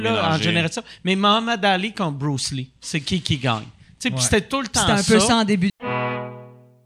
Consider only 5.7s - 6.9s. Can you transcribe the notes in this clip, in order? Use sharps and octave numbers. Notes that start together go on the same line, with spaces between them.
B2 G#3 B3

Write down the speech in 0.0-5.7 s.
là en génération. Mais Muhammad Ali contre Bruce Lee, c'est qui qui gagne? Puis c'était tout le temps C'était un peu ça en début